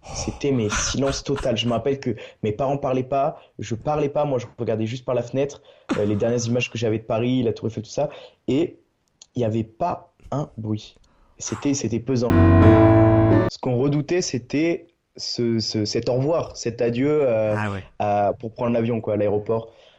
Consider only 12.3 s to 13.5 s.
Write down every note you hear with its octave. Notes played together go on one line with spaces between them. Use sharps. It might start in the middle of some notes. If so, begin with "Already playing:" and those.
Already playing: F#1 F#2 E3 B3 E4
A1 A2 A3 E4
F#3 D4